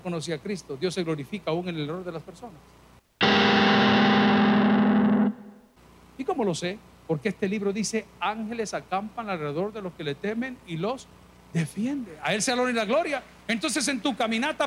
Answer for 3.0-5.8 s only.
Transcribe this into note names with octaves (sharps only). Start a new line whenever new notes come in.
G#3 A3 B3 G4 G#4 A#4